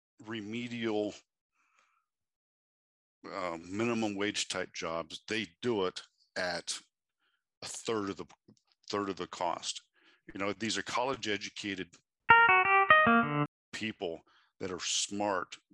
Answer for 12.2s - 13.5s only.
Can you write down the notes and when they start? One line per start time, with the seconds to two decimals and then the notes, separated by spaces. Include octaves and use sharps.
12.30 A#4
12.49 F#4
12.65 G4
12.90 D#5
13.07 A#3
13.23 D3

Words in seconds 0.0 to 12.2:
remedial uh, minimum wage type jobs. They do it at a third of the third of the cost. You know, these are college educated